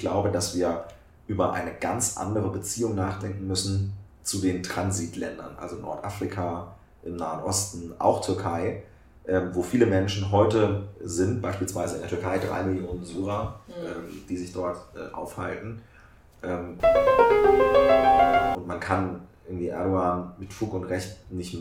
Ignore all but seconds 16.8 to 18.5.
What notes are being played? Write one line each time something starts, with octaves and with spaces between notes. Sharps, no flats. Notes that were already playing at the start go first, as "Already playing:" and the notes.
E5
C#5
C5
A#4
G#4
G4
C5
C#5
E5
G5
F5
F5